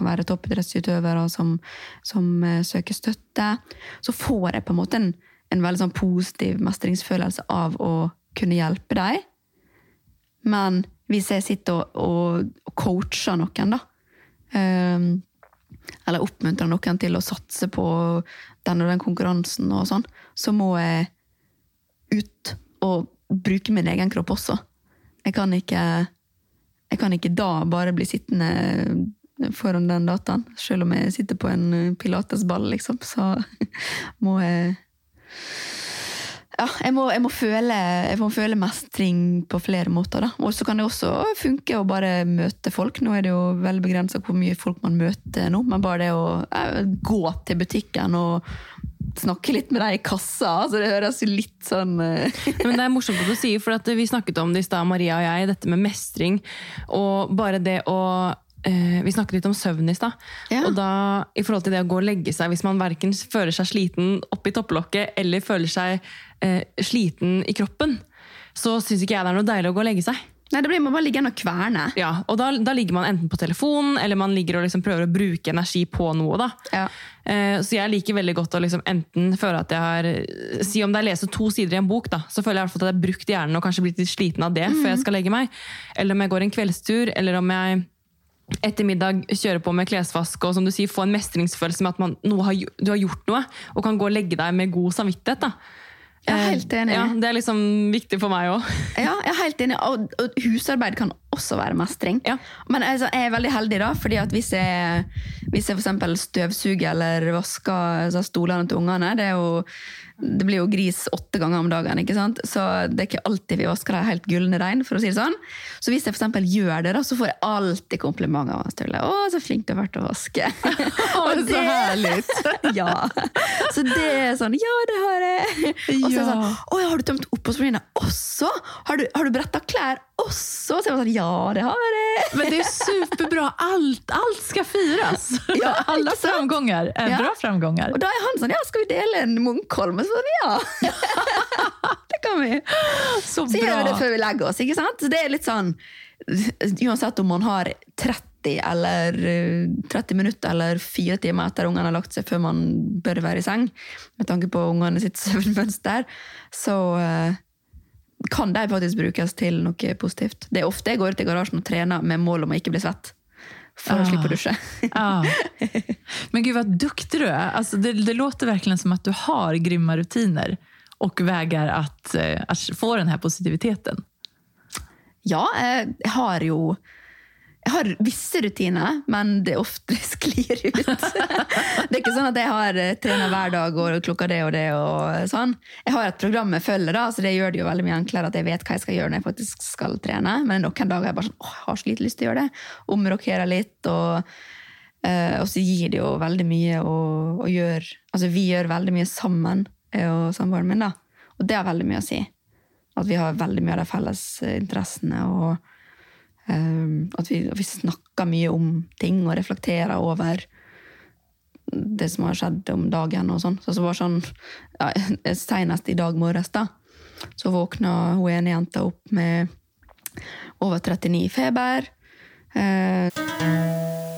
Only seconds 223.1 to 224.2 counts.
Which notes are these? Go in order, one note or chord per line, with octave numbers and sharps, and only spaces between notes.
D#4
E4
E3